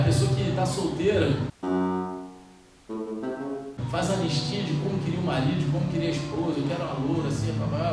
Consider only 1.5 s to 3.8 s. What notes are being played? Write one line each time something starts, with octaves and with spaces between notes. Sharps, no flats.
F#2
A2
A2
C3
C#3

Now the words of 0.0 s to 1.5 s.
a pessoa que está solteira